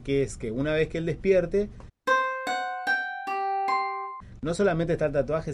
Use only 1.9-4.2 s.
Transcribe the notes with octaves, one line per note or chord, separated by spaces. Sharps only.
C5
F#5
G5
G4
C6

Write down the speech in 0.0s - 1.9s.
que es que una vez que él despierte,